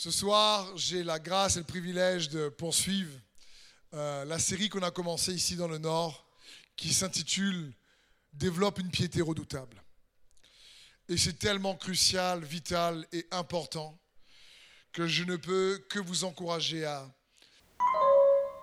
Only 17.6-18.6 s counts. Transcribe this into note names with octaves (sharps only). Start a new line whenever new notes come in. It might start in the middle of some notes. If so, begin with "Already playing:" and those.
B5
C6
D#5
C#5